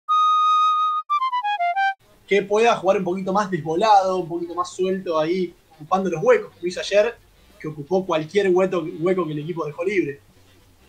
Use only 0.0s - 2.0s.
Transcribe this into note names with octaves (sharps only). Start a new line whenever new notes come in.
D#6
D6
C6
B5
G#5
F5
G5